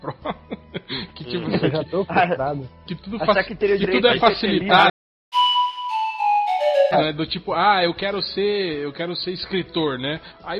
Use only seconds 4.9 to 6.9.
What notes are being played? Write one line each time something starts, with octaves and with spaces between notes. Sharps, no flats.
B5
A5
G#5
F#5
D5
C#5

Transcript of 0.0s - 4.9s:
Pro. que tipo, Eu já tô frustrado. que tudo, que que tudo é facilitado,